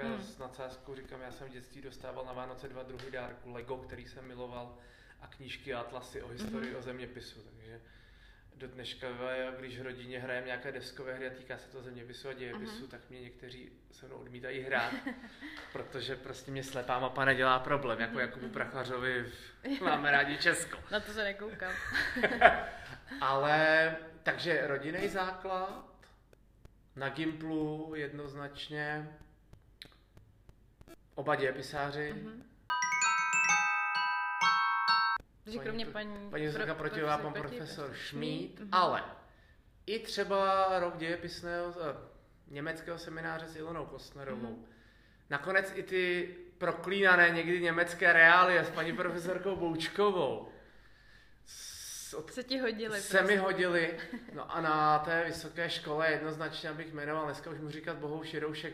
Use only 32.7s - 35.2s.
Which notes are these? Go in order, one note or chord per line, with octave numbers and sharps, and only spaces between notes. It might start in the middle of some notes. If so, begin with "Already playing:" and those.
Already playing: B5 D#6 G6
B6
C#7
A#5 E6 G6 D#7
C#7
E7
B6
G#5 D#6 G6 C#7
B5 G6
A#5 C#6 E6 G6 C#7
A#5 E6 G6